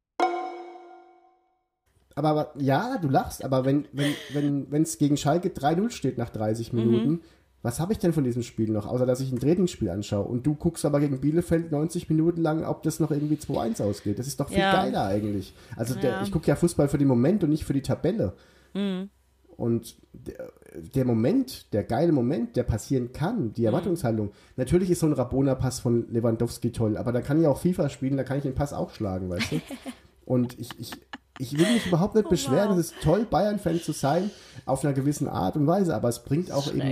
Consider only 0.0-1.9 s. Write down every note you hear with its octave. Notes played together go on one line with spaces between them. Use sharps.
F4 F#5